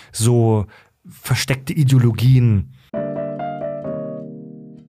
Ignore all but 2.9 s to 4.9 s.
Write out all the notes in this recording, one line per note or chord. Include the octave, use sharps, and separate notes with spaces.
D3 G3 A#3 D5 E5
D5 E5
D#5 F5
D5 E5
C3 D#3 G3 A#3 C#5 D#5